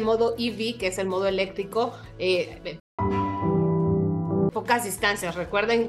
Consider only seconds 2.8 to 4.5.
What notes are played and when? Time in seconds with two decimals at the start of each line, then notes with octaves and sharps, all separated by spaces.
2.99 G2 B5
3.42 E3 G3
3.86 G2
4.28 E3 G3